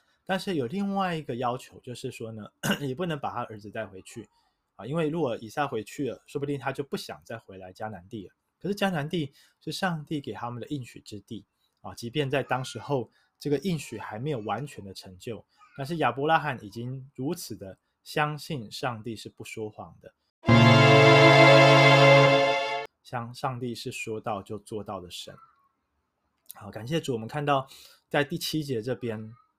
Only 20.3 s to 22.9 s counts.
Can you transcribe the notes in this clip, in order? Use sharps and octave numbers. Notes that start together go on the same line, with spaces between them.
A#2 C#3 E4 A4 C5 C#5 F5